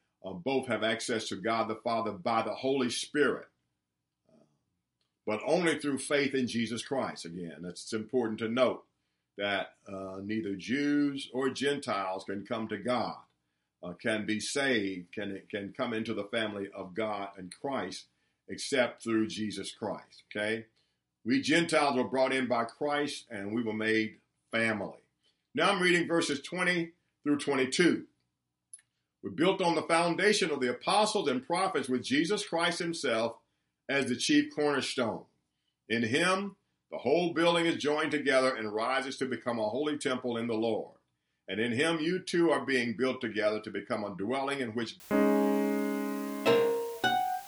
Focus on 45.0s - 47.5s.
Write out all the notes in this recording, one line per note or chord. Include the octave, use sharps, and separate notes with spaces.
G#3 C#4 D#4
A#4 C5 E5
F#5 G5